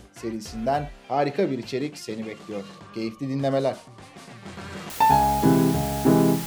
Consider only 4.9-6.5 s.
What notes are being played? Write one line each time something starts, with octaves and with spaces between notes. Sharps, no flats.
A5
C#2 G#5
C3 E3 G#3
C#2
C3 E3 G#3